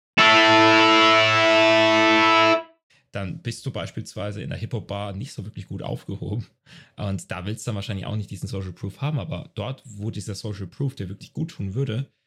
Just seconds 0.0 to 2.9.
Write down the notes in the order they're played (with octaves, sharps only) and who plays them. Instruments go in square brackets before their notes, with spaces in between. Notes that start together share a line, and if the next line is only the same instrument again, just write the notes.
[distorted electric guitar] E4 A4